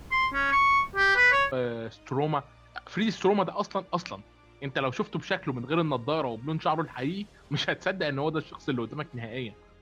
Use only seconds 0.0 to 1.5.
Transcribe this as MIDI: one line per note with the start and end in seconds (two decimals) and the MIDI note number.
0.11 0.26 84
0.33 0.49 61
0.52 0.80 85
0.96 1.13 67
1.16 1.30 71
1.32 1.44 73